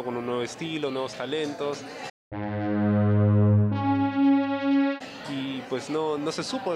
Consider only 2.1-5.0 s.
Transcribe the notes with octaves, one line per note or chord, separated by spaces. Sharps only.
G#2
C#4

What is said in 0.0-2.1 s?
con un nuevo estilo, nuevos talentos